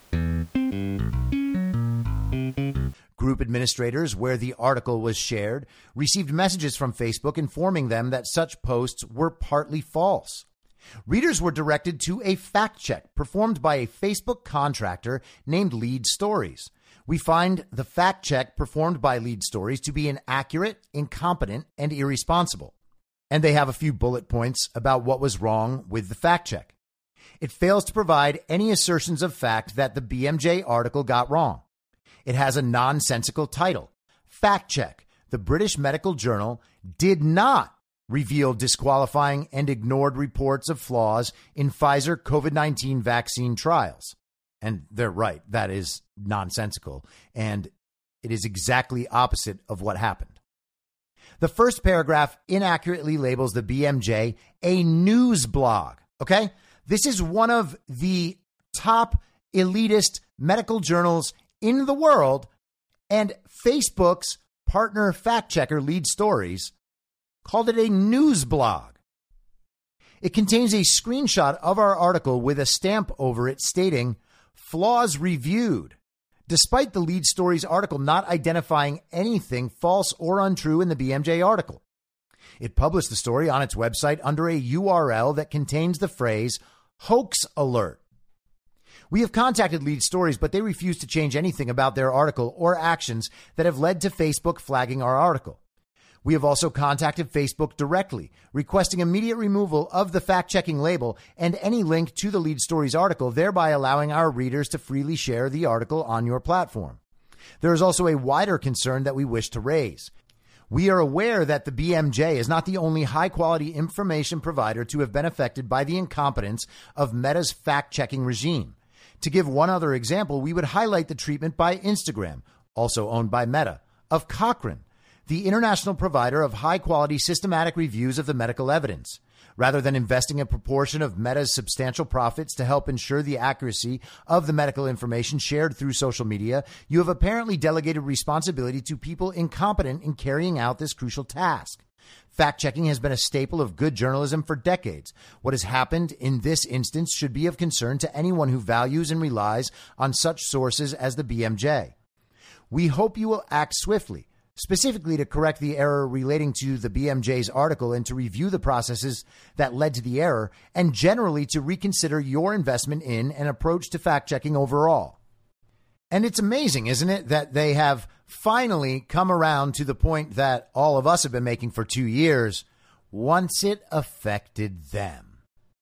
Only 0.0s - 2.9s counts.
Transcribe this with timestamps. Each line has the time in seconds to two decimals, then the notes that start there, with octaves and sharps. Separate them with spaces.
0.13 E2
0.55 C4
0.72 G2
0.99 A1
1.13 B1
1.32 C#4
1.54 F#3
1.74 A#2
2.05 G#1
2.32 C3
2.57 C#3
2.75 C2